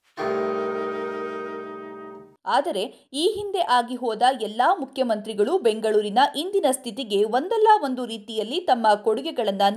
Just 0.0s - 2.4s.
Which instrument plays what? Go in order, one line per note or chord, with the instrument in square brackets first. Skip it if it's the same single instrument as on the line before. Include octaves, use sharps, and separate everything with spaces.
[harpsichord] C2 A2 F4 [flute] D#4 [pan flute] A#4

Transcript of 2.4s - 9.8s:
ಆದರೆ ಈ ಹಿಂದೆ ಆಗಿ ಹೋದ ಎಲ್ಲ ಮುಖ್ಯಮಂತ್ರಿಗಳು ಬೆಂಗಳೂರಿನ ಇಂದಿನ ಸ್ಥಿತಿಗೆ ಒಂದಲ್ಲ ಒಂದು ರೀತಿಯಲ್ಲಿ ತಮ್ಮ ಕೊಡುಗೆಗಳನ್ನು